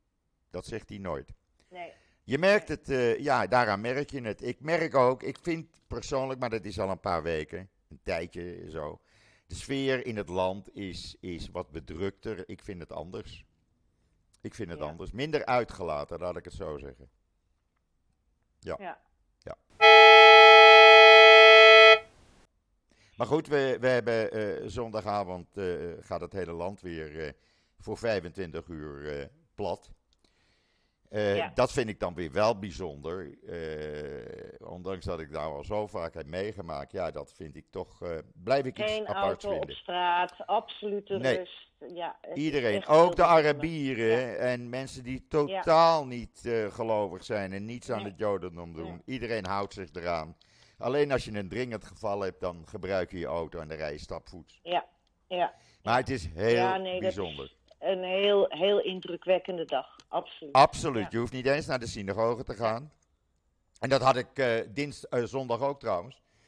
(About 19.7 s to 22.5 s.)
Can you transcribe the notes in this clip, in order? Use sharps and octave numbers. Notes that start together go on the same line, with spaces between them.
A4 E5 G#5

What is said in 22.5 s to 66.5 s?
Maar goed, we, we hebben eh, zondagavond eh, gaat het hele land weer voor 25 uur eh, plat. Eh, Ja. Dat vind ik dan weer wel bijzonder. Eh, ondanks dat ik daar al zo vaak heb meegemaakt. Ja, dat vind ik toch. blijf ik iets Geen aparts auto op vinden. straat, absolute Nee. rust. Ja, Iedereen, ook de. Arabieren Ja. en mensen die totaal niet gelovig zijn en niets aan Nee. het Jodendom doen. Nee. Iedereen houdt zich eraan. Alleen als je een dringend geval hebt, dan gebruik je je auto en dan rij je stapvoets. Ja, ja. Maar het is heel ja, nee, bijzonder. Een heel, heel indrukwekkende dag. Absoluut. Absoluut. Ja. Je hoeft niet eens naar de synagoge te gaan. En dat had ik eh, zondag ook trouwens.